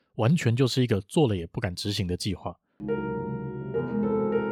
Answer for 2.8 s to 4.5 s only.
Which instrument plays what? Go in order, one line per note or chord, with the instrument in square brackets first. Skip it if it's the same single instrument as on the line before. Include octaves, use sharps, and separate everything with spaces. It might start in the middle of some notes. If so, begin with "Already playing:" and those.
Already playing: [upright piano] C#2 D#3
[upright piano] F#3 [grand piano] A#4
[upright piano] C3
C#2
D#3
F#3
C3
[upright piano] E2 [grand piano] A#4
[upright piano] G#3
[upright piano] C4 [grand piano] A4
[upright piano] B2
[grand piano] A#4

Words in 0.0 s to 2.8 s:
完全就是一个做了也不敢执行的计划。